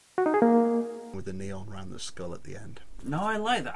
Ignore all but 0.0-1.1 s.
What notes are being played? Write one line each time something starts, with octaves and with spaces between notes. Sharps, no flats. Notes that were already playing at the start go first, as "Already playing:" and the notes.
F#4
D#4
G#4
A#3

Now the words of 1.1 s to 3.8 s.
with the neon around the skull at the end. No, I like that.